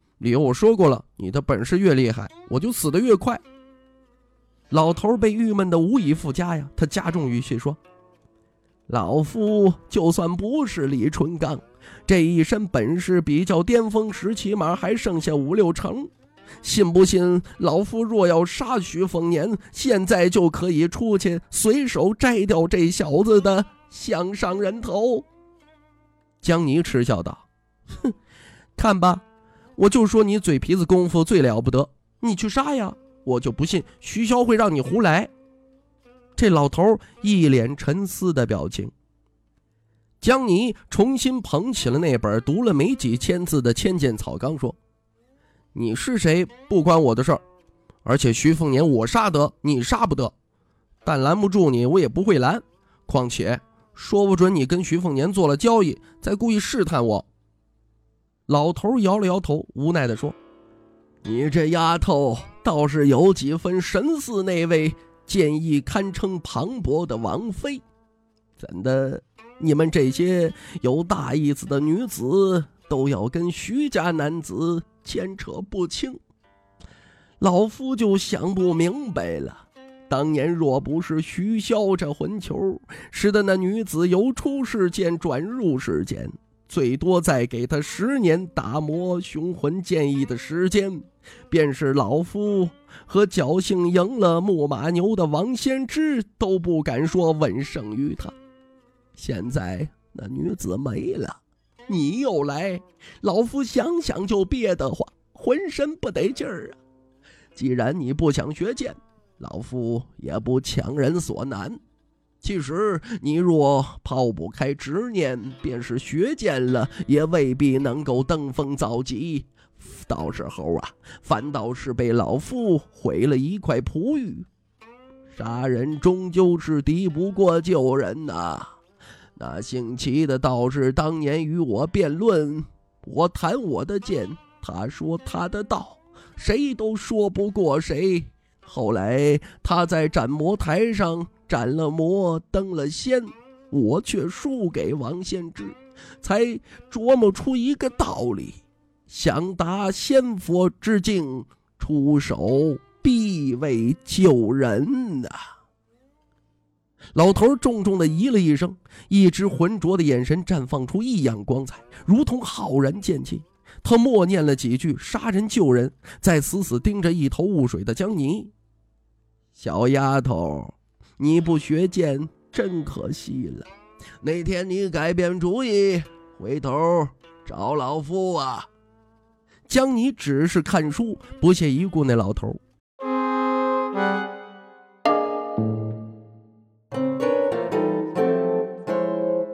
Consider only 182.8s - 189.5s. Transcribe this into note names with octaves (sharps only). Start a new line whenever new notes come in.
C4 G#4 C5
G3 G#4 F#5
A#3 D4 G#4 D#5 F5
A2
C#3 C4
C#4 D4 A#4 B4 C#5
E3 A3 A#3 F4 C5
E3 G3 D#4 F4 A4
F3 F#3 A3 C4 G4 A4
F3 G#3 E4 C5 C#5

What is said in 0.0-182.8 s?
理由我说过了，你的本事越厉害，我就死得越快。”老头被郁闷的无以复加呀，他加重语气说：“老夫就算不是李纯刚，这一身本事比较巅峰时，起码还剩下五六成。信不信？老夫若要杀徐凤年，现在就可以出去随手摘掉这小子的项上人头。”江泥嗤笑道：“哼，看吧，我就说你嘴皮子功夫最了不得，你去杀呀！”我就不信徐骁会让你胡来。这老头一脸沉思的表情。江泥重新捧起了那本读了没几千字的千剑草纲，说：“你是谁不关我的事儿，而且徐凤年我杀得，你杀不得。但拦不住你，我也不会拦。况且说不准你跟徐凤年做了交易，再故意试探我。老头摇了摇头，无奈地说：“你这丫头倒是有几分神似那位剑意堪称磅礴的王妃。怎的，你们这些有大意思的女子都要跟徐家男子牵扯不清？老夫就想不明白了。”当年若不是徐骁这混球，使得那女子由出世间转入世间，最多再给他十年打磨雄浑剑意的时间，便是老夫和侥幸赢了木马牛的王先知都不敢说稳胜于他。现在那女子没了，你又来，老夫想想就憋得慌，浑身不得劲儿啊！既然你不想学剑，老夫也不强人所难。其实你若抛不开执念，便是学剑了，也未必能够登峰造极。到时候啊，反倒是被老夫毁了一块璞玉。杀人终究是敌不过救人呐。那姓齐的道士当年与我辩论，我谈我的剑，他说他的道，谁都说不过谁。后来他在斩魔台上斩了魔，登了仙，我却输给王仙芝，才琢磨出一个道理：想达仙佛之境，出手必为救人呐。老头重重的咦了一声，一只浑浊的眼神绽放出异样光彩，如同浩然剑气。他默念了几句杀人救人，再死死盯着一头雾水的江泥。小丫头，你不学剑真可惜了。哪天你改变主意，回头找老夫啊！江泥只是看书，不屑一顾那老头。